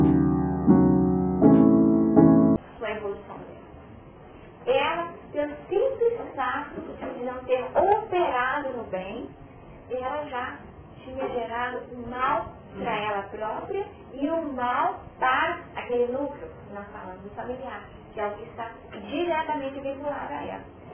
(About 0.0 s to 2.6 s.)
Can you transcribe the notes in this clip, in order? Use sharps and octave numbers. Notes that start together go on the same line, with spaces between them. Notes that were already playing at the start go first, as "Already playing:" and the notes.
Already playing: D#2 C#3 F#3
D#2 C#3 F#3
C3 E3 A3 C#4 E4
C3 E3 A3 C#4 E4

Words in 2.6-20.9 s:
Foi a evolução ela, pelo simples fato de não ter operado no bem, ela já tinha gerado um mal para ela própria e um mal para aquele núcleo que nós falamos do familiar, que é o que está diretamente vinculado a ela.